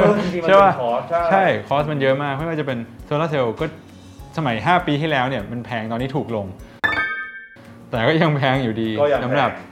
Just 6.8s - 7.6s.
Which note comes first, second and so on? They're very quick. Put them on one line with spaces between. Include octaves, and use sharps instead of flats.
A6 D#6 C#7 G6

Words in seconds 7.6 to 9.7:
แต่ก็ยังแพงอยู่ดีก็ยังแพงสำหรับ